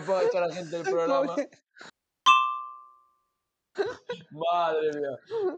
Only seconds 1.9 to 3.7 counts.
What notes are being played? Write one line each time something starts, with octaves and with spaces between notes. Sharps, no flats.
C6 D6 E7